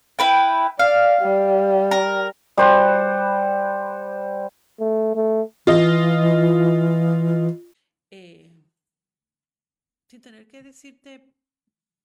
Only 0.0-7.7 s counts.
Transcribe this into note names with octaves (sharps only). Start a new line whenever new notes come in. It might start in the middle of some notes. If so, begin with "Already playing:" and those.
E4 B4 G5
D5 F5
G3
A#4
G3 C5 F#5
A3
A3
E3 F4 D#5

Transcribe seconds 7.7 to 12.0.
eh, sin tener que decirte